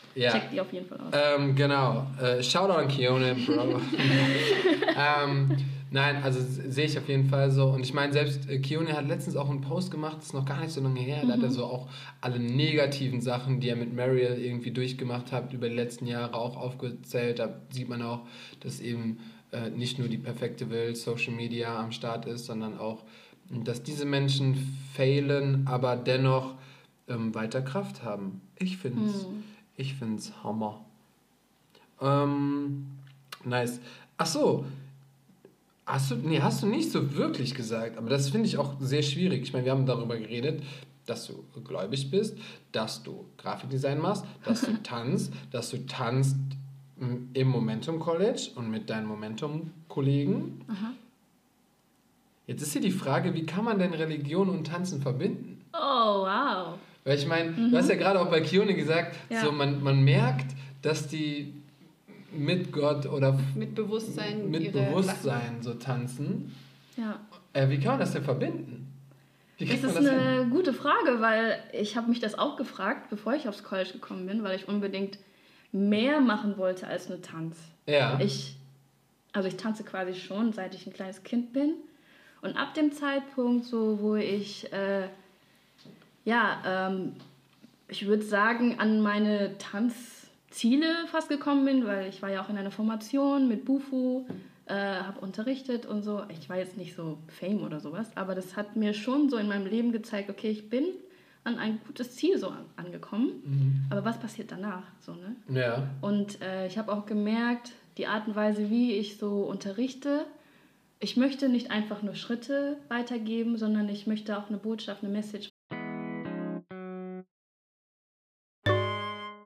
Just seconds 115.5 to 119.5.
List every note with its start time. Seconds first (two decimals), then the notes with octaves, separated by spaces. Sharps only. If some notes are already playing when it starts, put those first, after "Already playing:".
115.71 E3 G#3 B3
116.25 F3 G#3 C#4 D#4
116.71 F#3
118.66 G#2 G#3 F#4 D5 C6